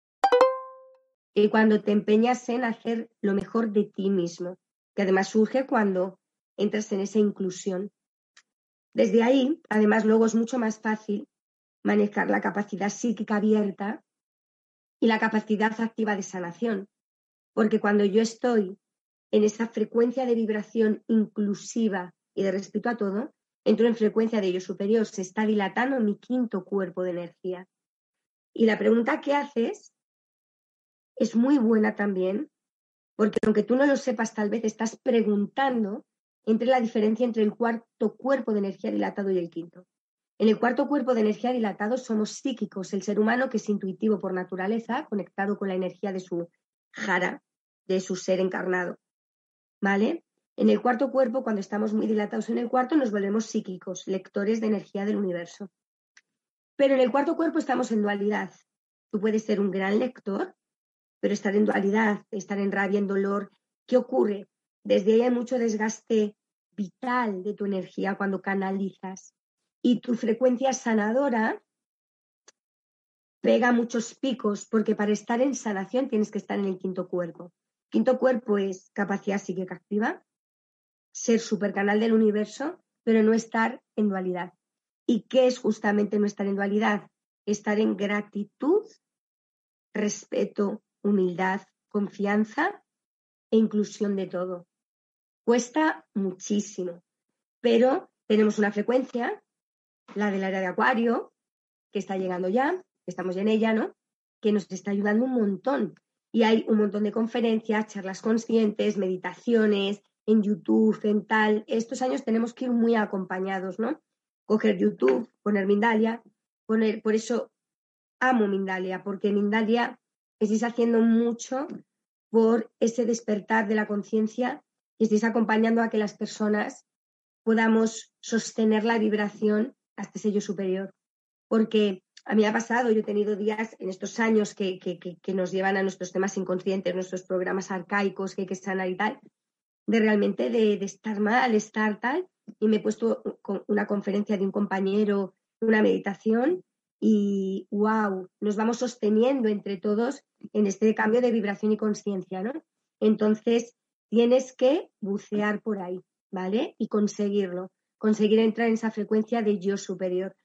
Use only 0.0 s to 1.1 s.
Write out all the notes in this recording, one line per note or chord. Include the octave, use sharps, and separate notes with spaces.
G5
B4
C5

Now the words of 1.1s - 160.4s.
Y cuando te empeñas en hacer lo mejor de ti mismo, que además surge cuando entras en esa inclusión. Desde ahí, además, luego es mucho más fácil manejar la capacidad psíquica abierta y la capacidad activa de sanación. Porque cuando yo estoy en esa frecuencia de vibración inclusiva y de respeto a todo, entro en frecuencia de ello superior, se está dilatando mi quinto cuerpo de energía. Y la pregunta que haces es muy buena también, porque aunque tú no lo sepas, tal vez estás preguntando entre la diferencia entre el cuarto cuerpo de energía dilatado y el quinto. En el cuarto cuerpo de energía dilatado somos psíquicos, el ser humano que es intuitivo por naturaleza, conectado con la energía de su jara, de su ser encarnado. ¿Vale? En el cuarto cuerpo, cuando estamos muy dilatados en el cuarto, nos volvemos psíquicos, lectores de energía del universo. Pero en el cuarto cuerpo estamos en dualidad. Tú puedes ser un gran lector, pero estar en dualidad, estar en rabia, en dolor. ¿Qué ocurre? Desde ahí hay mucho desgaste vital de tu energía cuando canalizas. Y tu frecuencia sanadora pega muchos picos, porque para estar en sanación tienes que estar en el quinto cuerpo. Quinto cuerpo es capacidad psíquica activa, ser supercanal del universo, pero no estar en dualidad. ¿Y qué es justamente no estar en dualidad? Estar en gratitud, respeto, humildad, confianza e inclusión de todo. Cuesta muchísimo, pero tenemos una frecuencia, la del área de acuario, que está llegando ya, estamos en ella, ¿no? Que nos está ayudando un montón. Y hay un montón de conferencias, charlas conscientes, meditaciones en YouTube, en tal. Estos años tenemos que ir muy acompañados, ¿no? Coger YouTube, poner Mindalia, poner, por eso amo Mindalia, porque Mindalia estáis haciendo mucho por ese despertar de la conciencia y estáis acompañando a que las personas podamos sostener la vibración hasta ese yo superior. Porque a mí ha pasado, yo he tenido días en estos años que, nos llevan a nuestros temas inconscientes, nuestros programas arcaicos que hay que sanar y tal, de realmente de, estar mal, estar tal, y me he puesto con una conferencia de un compañero, una meditación, y wow, nos vamos sosteniendo entre todos en este cambio de vibración y conciencia, ¿no? Entonces, tienes que bucear por ahí, ¿vale? Y conseguirlo, conseguir entrar en esa frecuencia de yo superior.